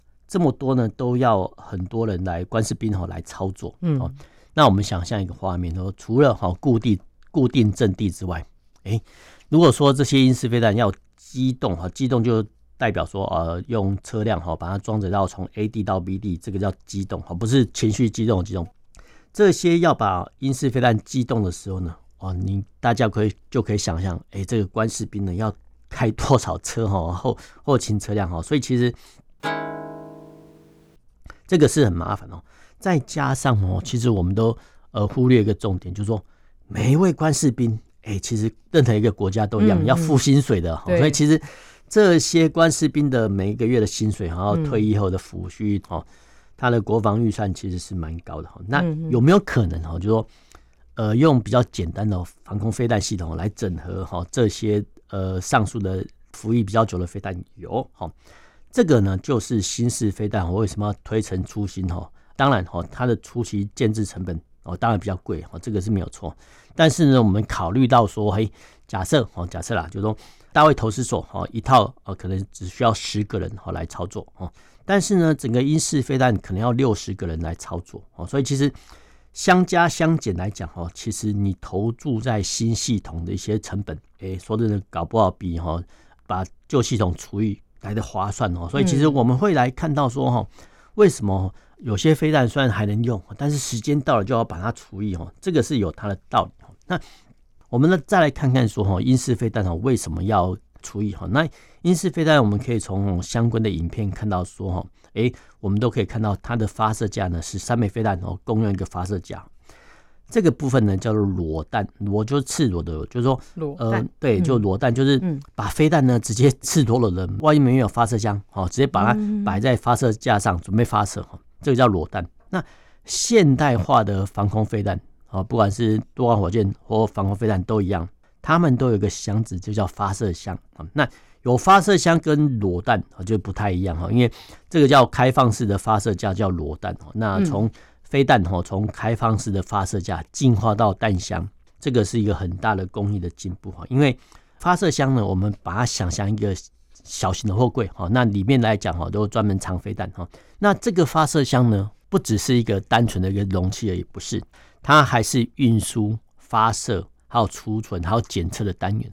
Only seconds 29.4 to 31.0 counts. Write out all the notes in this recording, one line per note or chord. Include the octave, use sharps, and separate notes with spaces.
D#3 G#3 C#4 D#4 E4 F#5